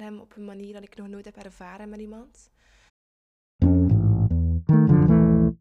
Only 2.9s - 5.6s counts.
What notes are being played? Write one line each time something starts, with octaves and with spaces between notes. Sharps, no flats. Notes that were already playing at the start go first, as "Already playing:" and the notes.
F2 C4 C#4
A1 G#2
E2
D#3 A3
F1 F#2 D3 F3
D#1 A#1 E3 A3